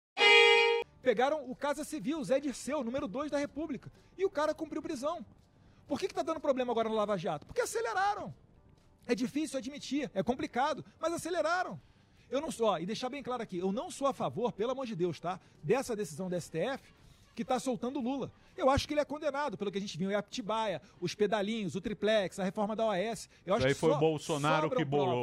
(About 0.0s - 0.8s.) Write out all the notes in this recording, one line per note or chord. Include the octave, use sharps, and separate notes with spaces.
G#4 A#4